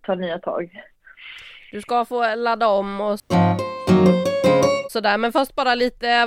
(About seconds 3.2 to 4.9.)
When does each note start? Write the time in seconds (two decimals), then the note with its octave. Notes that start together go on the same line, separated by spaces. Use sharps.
3.30 G#2 F3 C4 C#5
3.59 C5
3.87 F#2 D#3 F#3 A#3
4.06 C5
4.25 C#5
4.44 C#3 G#3 C4 C5
4.63 C#5